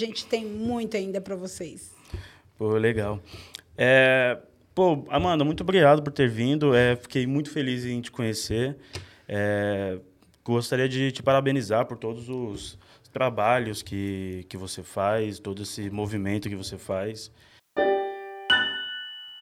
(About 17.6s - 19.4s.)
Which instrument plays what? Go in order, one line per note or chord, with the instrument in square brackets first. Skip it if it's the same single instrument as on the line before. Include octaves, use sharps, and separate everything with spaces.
[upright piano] G4 D5
[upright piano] F#6 A6 [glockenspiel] F#7